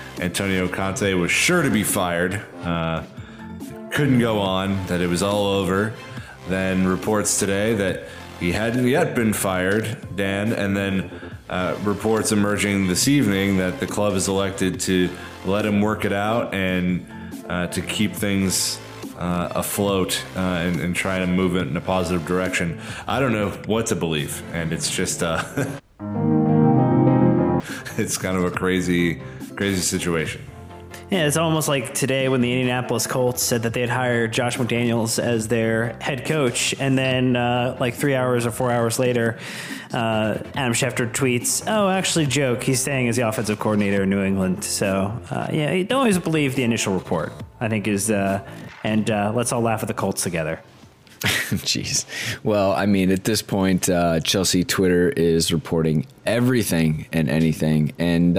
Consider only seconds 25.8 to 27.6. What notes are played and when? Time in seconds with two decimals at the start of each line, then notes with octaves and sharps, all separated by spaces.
26.00 G#2
26.15 D#3 A#3
26.31 G#2
26.46 D#3 A#3
26.62 C3
26.76 F3 G#3 C4 D#4
26.91 C3
27.07 F3 G#3 C4 D#4
27.22 F2
27.38 C#3 G#3 C4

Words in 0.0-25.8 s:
Antonio Conte was sure to be fired, uh, couldn't go on, that it was all over. Then reports today that he hadn't yet been fired, Dan, and then uh, reports emerging this evening that the club is elected to let him work it out and uh, to keep things uh, afloat uh, and, and try to move it in a positive direction. I don't know what to believe, and it's just uh,